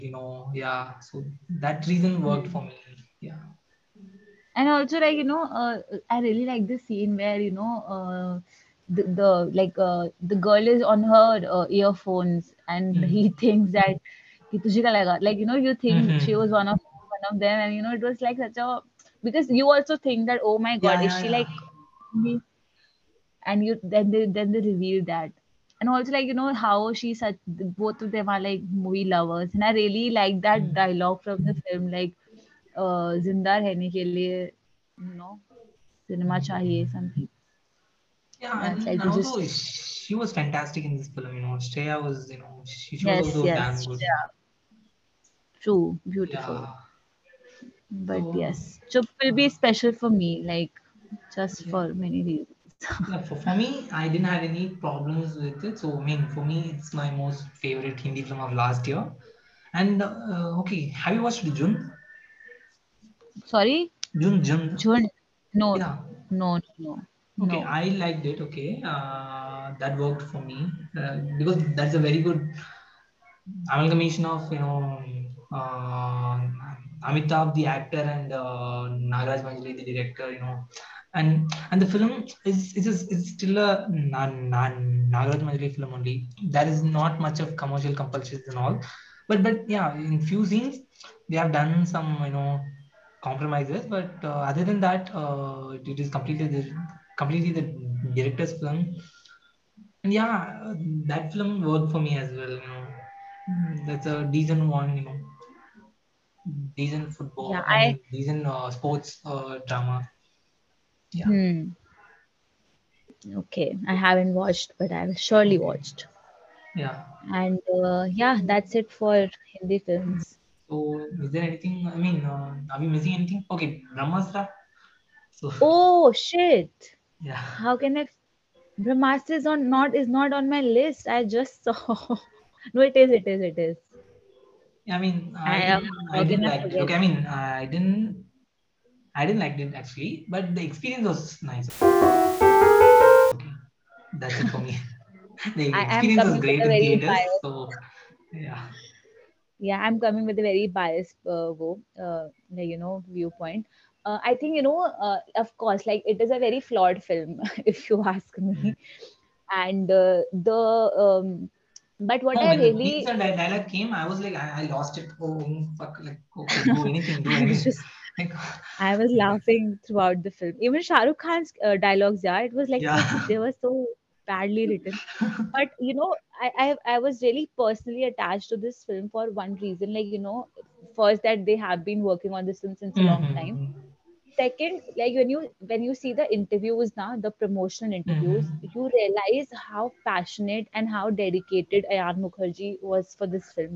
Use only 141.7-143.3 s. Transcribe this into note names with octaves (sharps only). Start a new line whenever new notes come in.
F4 G4
E4 F#4
G4 A4
G#4 A#4
A4 B4
A#4 C5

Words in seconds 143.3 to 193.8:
Okay, that's it for me. The experience was great in theaters, so yeah. Yeah, I'm coming with a very biased uh, go, uh, you know, viewpoint. Uh, I think you know, uh, of course, like it is a very flawed film, if you ask me. And uh, the um, but what No, I when the really and dialogue came, I was like, I, I lost it. Oh, fuck! Like, okay, do anything, do I was anything. Like, I was laughing throughout the film. Even Shah Rukh Khan's uh, dialogues, yeah, it was like yeah. they were so badly written. But you know, I, I I was really personally attached to this film for one reason. Like you know, first that they have been working on this film since a long time. Second, like when you when you see the interviews now, the promotional interviews, Mm-hmm. you realize how passionate and how dedicated Ayan Mukerji was for this film.